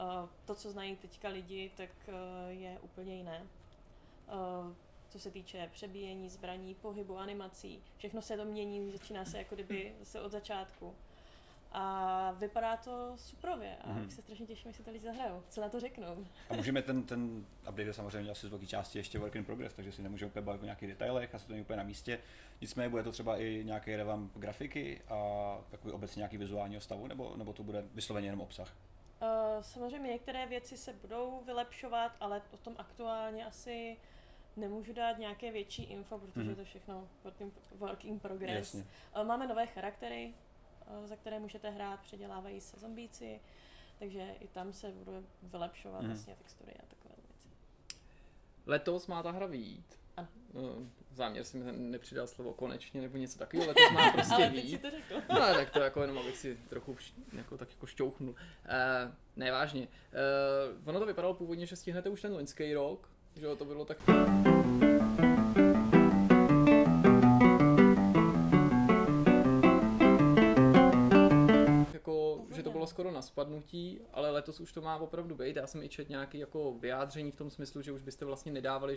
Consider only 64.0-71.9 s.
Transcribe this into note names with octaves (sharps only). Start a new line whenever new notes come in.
F#3 A3 D4
G2
E3 G3 C4
B2
A3 D4
A2
E3 B3
A2
G3 D4
A2
E3 G3 B3 E4
G2
F#3 B3
D3
A3 D4
E2
B2 G3
B2
F#3 B3
D3
G3 B3
G2
E3 A3
E2
D3 F#3
B2
F#3 A3
D3
F#3 B3 D4
C3
F#3 C4 E4
A2
G3 C4 E4
D3
A3 E4
C3
F#3 C4
B2
G3 D4
D3
A3 D4
D3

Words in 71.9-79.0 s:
jako, Původně. že to bylo skoro na spadnutí, ale letos už to má opravdu být. Já jsem i četl nějaký jako vyjádření v tom smyslu, že už byste vlastně nedávali